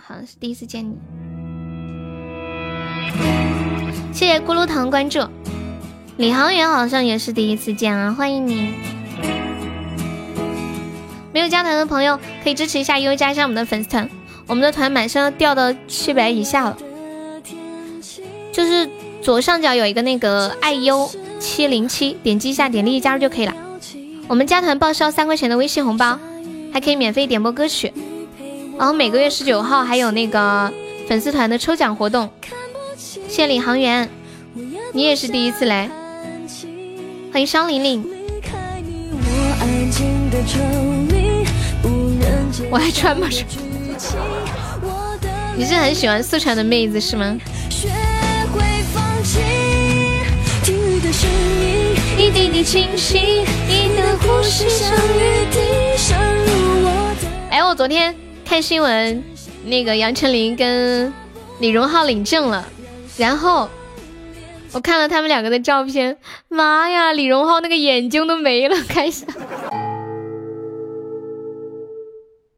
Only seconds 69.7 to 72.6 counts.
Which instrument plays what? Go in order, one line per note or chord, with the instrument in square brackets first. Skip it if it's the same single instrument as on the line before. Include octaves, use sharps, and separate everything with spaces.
[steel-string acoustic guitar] D2 A2 C#3 [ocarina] A4 [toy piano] G#5 A5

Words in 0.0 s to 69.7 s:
好像是第一次见你。谢谢咕噜糖关注，领航员好像也是第一次见啊，欢迎你！没有加团的朋友可以支持一下，优加一下我们的粉丝团，我们的团马上要掉到七百以下了，就是左上角有一个那个爱优七零七，点击一下，点立即加入就可以了。我们加团报销三块钱的微信红包，还可以免费点播歌曲，然后每个月十九号还有那个粉丝团的抽奖活动。谢领航员，你也是第一次来，欢迎商玲玲。我还穿吗？你是很喜欢四川的妹子是吗？哎，我昨天看新闻，那个杨丞琳跟李荣浩领证了。然后我看了他们两个的照片，妈呀，李荣浩那个眼睛都没了，开始，